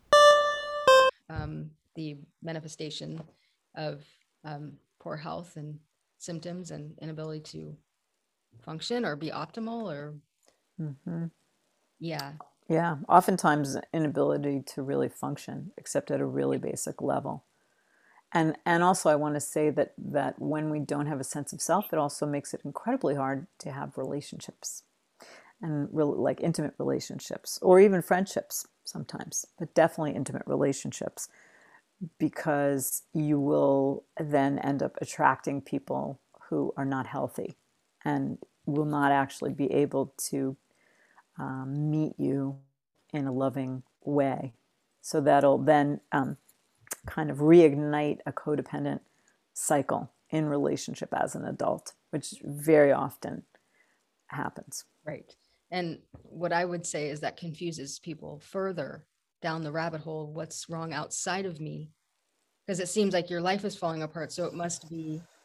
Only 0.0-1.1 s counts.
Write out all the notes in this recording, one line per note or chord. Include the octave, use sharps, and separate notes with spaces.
D5
C5